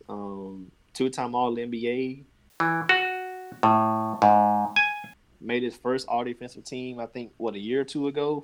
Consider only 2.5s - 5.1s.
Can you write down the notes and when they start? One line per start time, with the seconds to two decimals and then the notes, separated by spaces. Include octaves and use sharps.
2.60 E3
2.89 F#4
3.63 A2
4.22 G#2
4.76 G#5